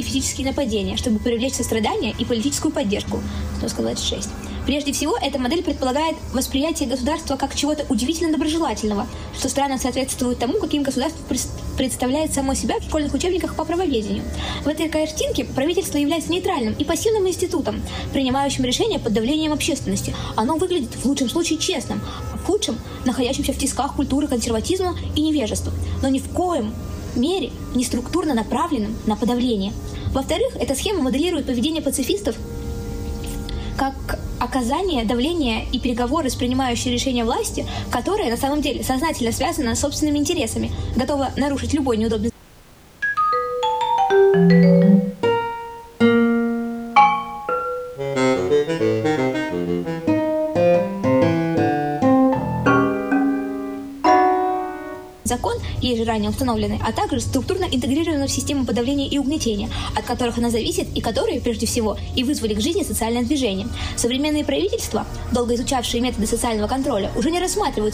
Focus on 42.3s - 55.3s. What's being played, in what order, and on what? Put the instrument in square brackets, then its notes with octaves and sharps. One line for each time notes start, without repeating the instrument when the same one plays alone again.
[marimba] G#6
D#6
B4
A5
A#5
G5
G4
F3
B4
C#5
G3
[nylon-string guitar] A#4
A#3
[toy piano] G#5 C#6
B4
[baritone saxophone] C#3
C3
F#2
D3
E3
A2
D#3
C3
D#4
F2
F2
E3
[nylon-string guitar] D#4
F3
G3
C3
E3
D3
C4
[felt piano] E1 A5
[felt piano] G#3 G4 [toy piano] C#4 B4 C#6
[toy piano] C#4
[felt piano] D4 D#4 F#4 [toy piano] D#5 F#5 B5